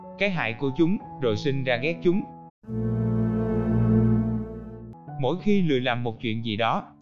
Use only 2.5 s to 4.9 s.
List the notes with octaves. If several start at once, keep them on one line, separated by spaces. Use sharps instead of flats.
A#1 A3